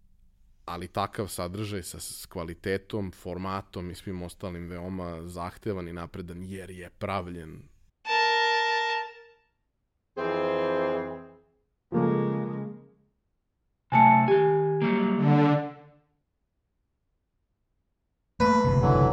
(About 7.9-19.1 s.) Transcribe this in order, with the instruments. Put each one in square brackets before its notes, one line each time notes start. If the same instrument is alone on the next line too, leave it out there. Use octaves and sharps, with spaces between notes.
[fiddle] A#4 A5
[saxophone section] F2 E3 C4 G#4 C5
[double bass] C#3 G#3 [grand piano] F3 A#3 A4
[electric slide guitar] C3 F#3 A3 [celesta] G#5 A5 C#7
[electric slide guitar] D#3 G#5 [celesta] G4
[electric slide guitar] F#3 G3 A#3
[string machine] D3
[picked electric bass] A3 A#3 [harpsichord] B4
[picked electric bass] F#1 D2 C3
[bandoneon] D3 E3 F#3